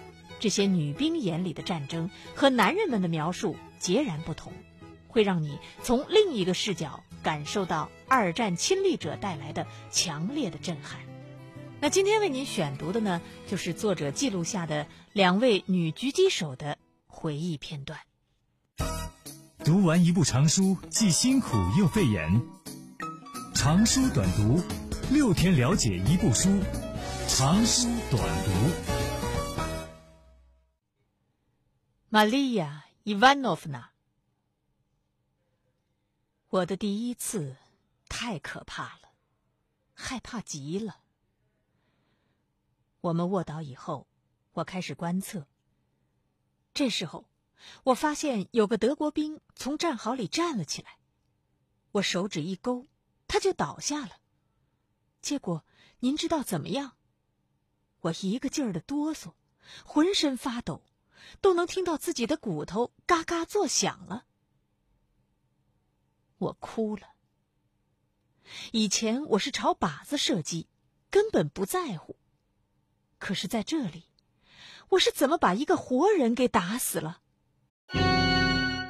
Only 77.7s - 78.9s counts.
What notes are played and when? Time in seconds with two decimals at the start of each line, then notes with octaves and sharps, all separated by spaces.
77.94 G1 F#2 C3 E3 F#4 F#6